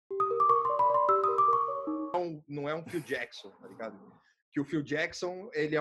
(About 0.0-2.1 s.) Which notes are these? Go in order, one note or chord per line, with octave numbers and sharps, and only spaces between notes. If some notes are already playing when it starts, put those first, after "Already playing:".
G4
D#6
A#4
D6
A#4 C#6
C6
D5
B5
D5 C6
G4 E6
D#6
A#4
D6
A#4 C#6
C#5
D#4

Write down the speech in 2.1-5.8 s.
um, não é um Phil Jackson, tá ligado? Que o Phil Jackson, ele é